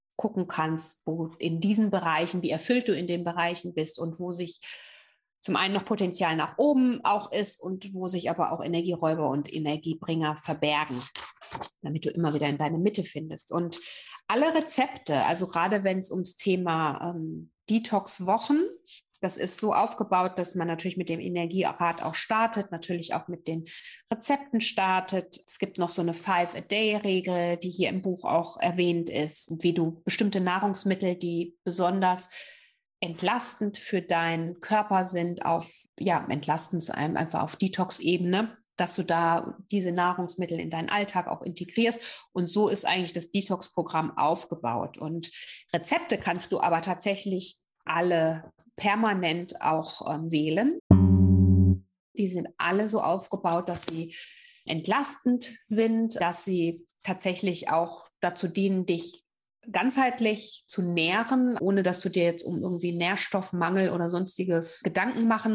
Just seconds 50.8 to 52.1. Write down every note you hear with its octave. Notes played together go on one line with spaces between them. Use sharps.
F#2 G3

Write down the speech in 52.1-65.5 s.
Die sind alle so aufgebaut, dass sie entlastend sind, dass sie tatsächlich auch dazu dienen, dich ganzheitlich zu nähren, ohne dass du dir jetzt um irgendwie Nährstoffmangel oder sonstiges Gedanken machen